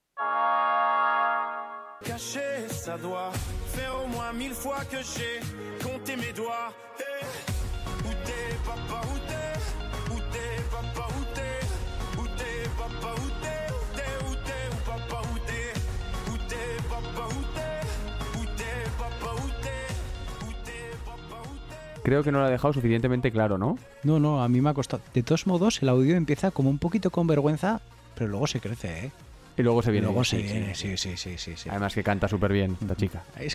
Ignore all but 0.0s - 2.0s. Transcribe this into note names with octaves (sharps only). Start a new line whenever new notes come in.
A#3 D#4 G#4 C#5 F5